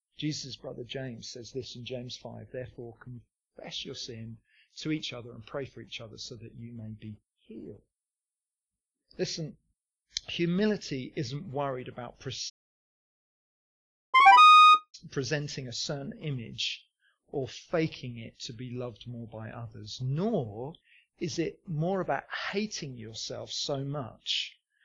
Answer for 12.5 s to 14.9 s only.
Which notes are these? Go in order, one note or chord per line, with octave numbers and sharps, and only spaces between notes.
C6
C#6
G5
B5
D#6